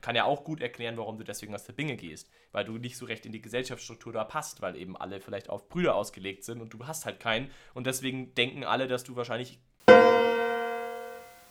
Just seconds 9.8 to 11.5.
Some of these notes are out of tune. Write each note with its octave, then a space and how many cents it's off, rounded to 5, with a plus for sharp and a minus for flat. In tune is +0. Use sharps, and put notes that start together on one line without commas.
A#3 +0 C5 -45 F5 +25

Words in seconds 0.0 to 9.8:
Kann ja auch gut erklären, warum du deswegen aus der Binge gehst. Weil du nicht so recht in die Gesellschaftsstruktur da passt, weil eben alle vielleicht auf Brüder ausgelegt sind und du hast halt keinen. Und deswegen denken alle, dass du wahrscheinlich